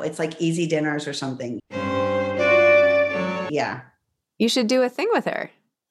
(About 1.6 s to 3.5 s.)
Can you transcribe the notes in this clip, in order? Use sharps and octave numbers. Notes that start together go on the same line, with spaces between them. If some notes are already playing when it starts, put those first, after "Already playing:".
G2 C#4 C5
F4 F#4 D5
C#4
F#3 A4 C#5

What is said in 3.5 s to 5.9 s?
Yeah. You should do a thing with her.